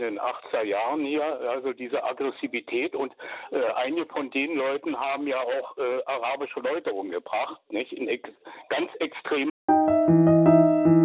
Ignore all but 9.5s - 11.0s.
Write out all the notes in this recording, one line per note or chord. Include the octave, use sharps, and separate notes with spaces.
D#4 G5
E5
E3
D#5
D#4 E5
E3